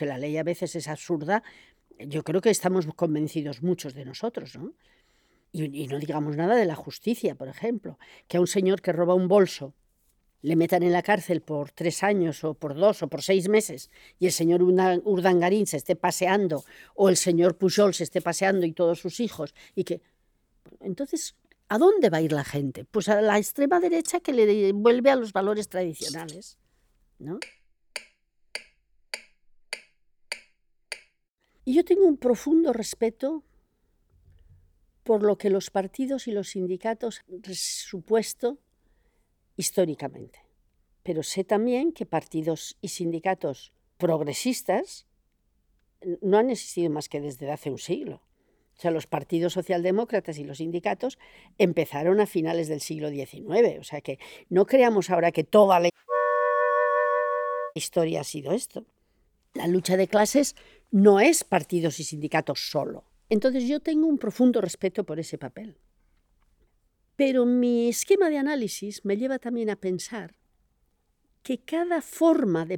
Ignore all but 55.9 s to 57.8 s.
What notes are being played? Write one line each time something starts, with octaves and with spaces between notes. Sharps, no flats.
B4 D5 C#6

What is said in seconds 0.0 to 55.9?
que la ley a veces es absurda yo creo que estamos convencidos muchos de nosotros, ¿no? Y, no digamos nada de la justicia, por ejemplo, que a un señor que roba un bolso le metan en la cárcel por tres años o por dos o por seis meses y el señor Urdangarín se esté paseando o el señor Pujol se esté paseando y todos sus hijos y que entonces ¿a dónde va a ir la gente? Pues a la extrema derecha que le vuelve a los valores tradicionales, ¿no? Y yo tengo un profundo respeto por lo que los partidos y los sindicatos han supuesto históricamente. Pero sé también que partidos y sindicatos progresistas no han existido más que desde hace un siglo. O sea, los partidos socialdemócratas y los sindicatos empezaron a finales del siglo XIX. O sea que no creamos ahora que toda la